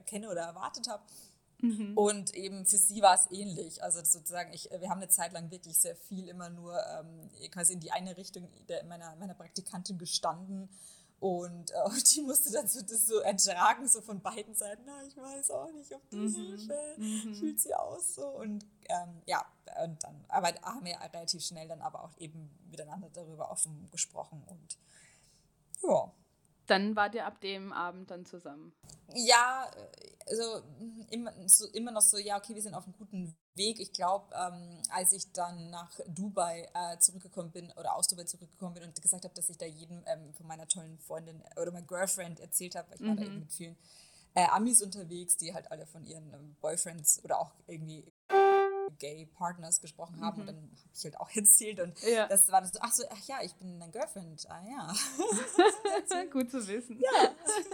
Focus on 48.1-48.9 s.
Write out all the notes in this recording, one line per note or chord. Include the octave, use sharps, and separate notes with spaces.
G4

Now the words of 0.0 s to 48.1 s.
kenne oder erwartet habe. Mhm. Und eben für sie war es ähnlich. Also sozusagen, ich, wir haben eine Zeit lang wirklich sehr viel immer nur ähm, quasi in die eine Richtung der, meiner, meiner Praktikantin gestanden und äh, die musste dann so, das so ertragen, so von beiden Seiten. Na, ich weiß auch nicht, ob die mhm. Hilfe mhm. fühlt sie aus so. Und ähm, ja, und dann, aber haben wir relativ schnell dann aber auch eben miteinander darüber offen gesprochen und ja. Dann wart ihr ab dem Abend dann zusammen? Ja, also immer, so, immer noch so, ja, okay, wir sind auf einem guten Weg. Ich glaube, ähm, als ich dann nach Dubai äh, zurückgekommen bin oder aus Dubai zurückgekommen bin und gesagt habe, dass ich da jedem ähm, von meiner tollen Freundin oder meiner Girlfriend erzählt habe, ich war mhm. da eben mit vielen äh, Amis unterwegs, die halt alle von ihren ähm, Boyfriends oder auch irgendwie